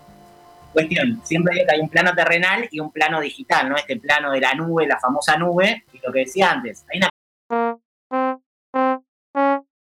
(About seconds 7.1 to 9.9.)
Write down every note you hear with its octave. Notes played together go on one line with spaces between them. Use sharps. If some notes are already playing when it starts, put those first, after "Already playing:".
A#3
C4
C4
C#4